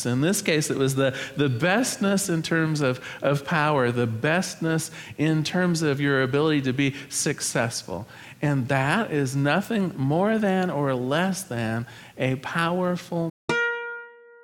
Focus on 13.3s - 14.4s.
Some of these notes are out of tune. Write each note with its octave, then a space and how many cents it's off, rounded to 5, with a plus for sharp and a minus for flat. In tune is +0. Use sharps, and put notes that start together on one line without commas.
A#4 +25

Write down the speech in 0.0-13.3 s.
In this case, it was the, the bestness in terms of, of power, the bestness in terms of your ability to be successful. And that is nothing more than or less than a powerful